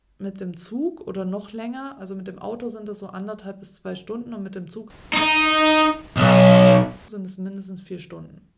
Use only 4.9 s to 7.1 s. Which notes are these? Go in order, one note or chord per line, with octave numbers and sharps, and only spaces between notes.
D#4
B1